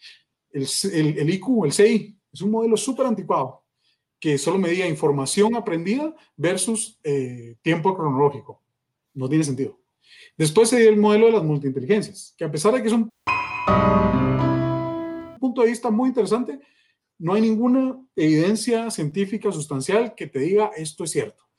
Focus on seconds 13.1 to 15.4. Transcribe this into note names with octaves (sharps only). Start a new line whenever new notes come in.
B5 C6 D#7
B1 G#2 G3 D#5 C#6 D#6
C3
E4 B5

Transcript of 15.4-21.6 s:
punto de vista muy interesante, no hay ninguna evidencia científica sustancial que te diga esto es cierto.